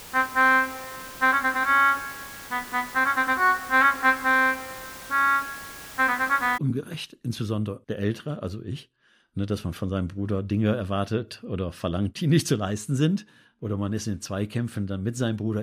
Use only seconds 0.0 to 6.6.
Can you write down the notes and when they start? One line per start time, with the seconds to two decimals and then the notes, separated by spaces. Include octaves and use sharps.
0.14 C4
0.36 C4
1.22 C4
1.32 C#4
1.44 C4
1.55 C4
1.65 C#4
2.51 B3
2.73 B3
2.96 C4
3.05 C#4
3.17 C4
3.27 C4
3.38 F#4
3.71 C4
3.82 C#4
4.03 C4
4.25 C4
5.11 C#4
5.98 C4
6.08 B3
6.19 C4
6.30 C#4
6.42 B3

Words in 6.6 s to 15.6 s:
ungerecht, insbesondere der Ältere, also ich, ne, dass man von seinem Bruder Dinge erwartet oder verlangt, die nicht zu leisten sind. Oder man ist in Zweikämpfen, dann mit seinem Bruder